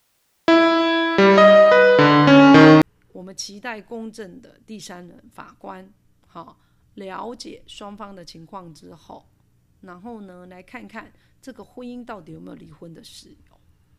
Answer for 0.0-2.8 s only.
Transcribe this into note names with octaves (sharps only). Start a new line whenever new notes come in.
E4
G3
D#5
B4
D3
C#4
D#3